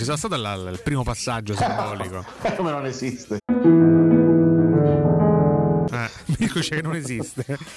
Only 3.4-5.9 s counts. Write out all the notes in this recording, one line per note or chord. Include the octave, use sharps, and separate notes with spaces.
B3
E3
G#2
G#2
B3
E3
G#2
G#2
D3
E2
E1
G#3
D3
E2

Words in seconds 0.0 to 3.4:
Ci sarà stato la- la- il primo passaggio simbolico. come non esiste?